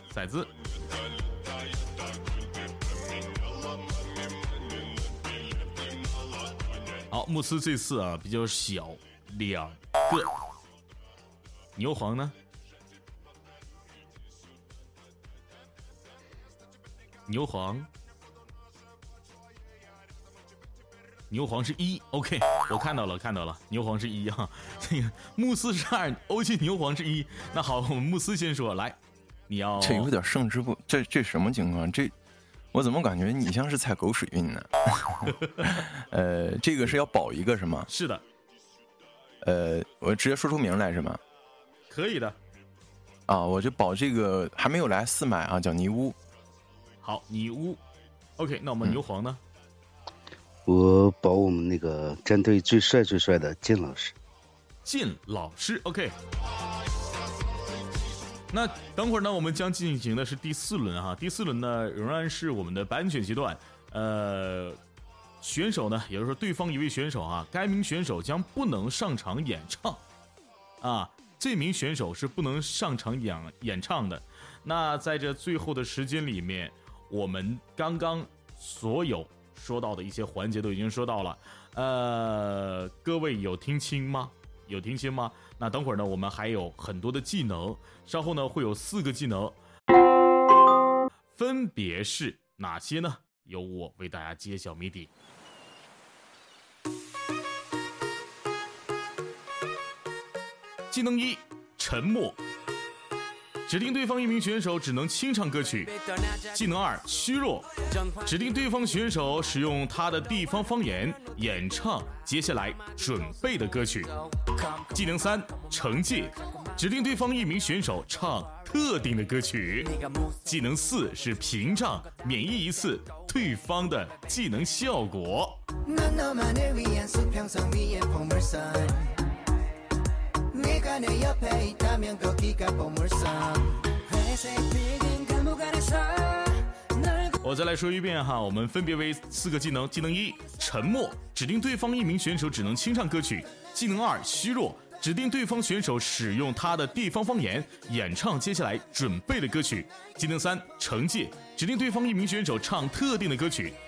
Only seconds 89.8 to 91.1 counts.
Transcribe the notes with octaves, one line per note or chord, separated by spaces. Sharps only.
C4 F4 F#5
G4 C6
D#6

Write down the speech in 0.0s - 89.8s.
骰子。好，慕斯这次啊比较小，两个。牛黄呢？牛黄，牛黄是一，OK，我看到了，看到了，牛黄是一哈。这个慕斯是二，欧气牛黄是一。那好，我们慕斯先说，来，你要这有点胜之不，这这什么情况？这我怎么感觉你像是踩狗屎运呢？呃，这个是要保一个是吗？是的，呃，我直接说出名来是吗？可以的。啊，我就保这个还没有来四买啊，叫尼屋。好，女巫。OK，那我们牛黄呢？我保我们那个战队最帅最帅的靳老师。靳老师，OK。那等会儿呢，我们将进行的是第四轮哈。第四轮呢，仍然是我们的班选阶段。呃，选手呢，也就是说对方一位选手啊，该名选手将不能上场演唱啊。这名选手是不能上场演演唱的。那在这最后的时间里面，我们刚刚所有说到的一些环节都已经说到了。呃，各位有听清吗？有听清吗？那等会儿呢，我们还有很多的技能，稍后呢会有四个技能，